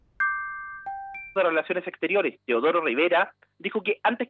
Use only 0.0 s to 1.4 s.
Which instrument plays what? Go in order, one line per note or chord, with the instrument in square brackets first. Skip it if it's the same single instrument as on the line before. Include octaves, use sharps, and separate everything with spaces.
[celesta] D6 C7 [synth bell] G6
[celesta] G5
D7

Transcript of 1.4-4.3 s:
de Relaciones Exteriores, Teodoro Rivera, dijo que antes